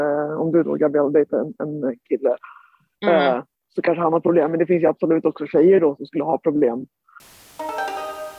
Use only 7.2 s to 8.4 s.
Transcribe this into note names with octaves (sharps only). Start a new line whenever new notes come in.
D#4
A4
G5
G4
D#5